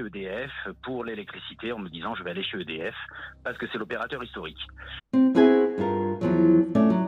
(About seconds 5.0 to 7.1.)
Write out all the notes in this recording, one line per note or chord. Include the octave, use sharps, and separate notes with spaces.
C4
B3 C4 E4 F#4 G#4 G#5
G2 G3 F4 A#4
E2 F3 F#3
A3 C#4 D5
F#3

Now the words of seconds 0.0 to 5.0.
EDF pour l'électricité en me disant je vais aller chez EDF parce que c'est l'opérateur historique.